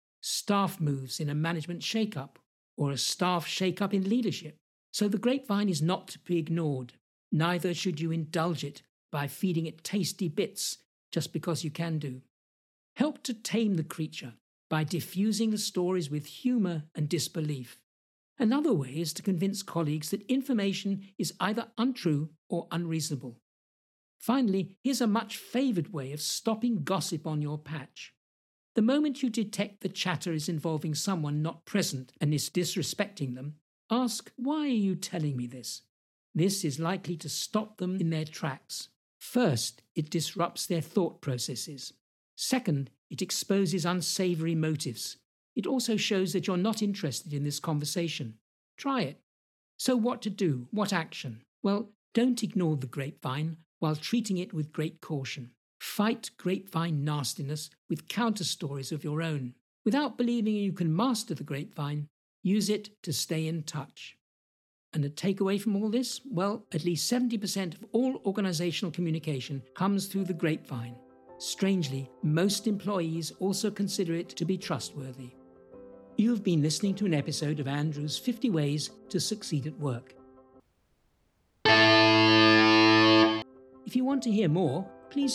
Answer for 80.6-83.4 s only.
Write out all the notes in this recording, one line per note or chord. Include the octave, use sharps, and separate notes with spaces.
E4 A4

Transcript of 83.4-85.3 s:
If you want to hear more, please